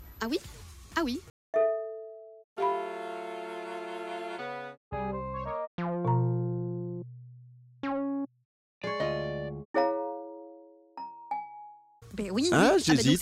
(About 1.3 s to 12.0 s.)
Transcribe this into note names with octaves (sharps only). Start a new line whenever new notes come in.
A4 E5
F#3 A3 F4 G4 F5 B5
C#3 B3
C2 G3 G#4
C5
C#5 C#6
A#3 D#5
F3
B2 A#5
C#4
G#3 C#5 D5
D2 F4 D#5 G#5
E4 G#4 C#5 F5 A#5
A#5
G#5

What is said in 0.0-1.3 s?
Ah oui ah oui.